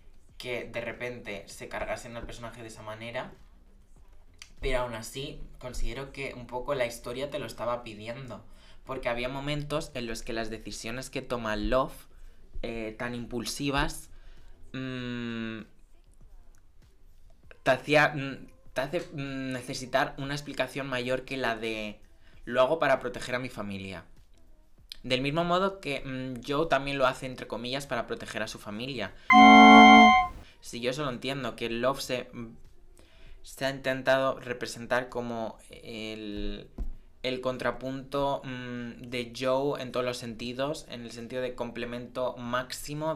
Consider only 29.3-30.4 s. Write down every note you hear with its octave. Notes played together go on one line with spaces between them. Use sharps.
A3 C#4 F#5 C6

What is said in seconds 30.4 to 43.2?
Si yo eso lo entiendo, que Love se, mm, se ha intentado representar como el, el contrapunto mm, de Joe en todos los sentidos, en el sentido de complemento máximo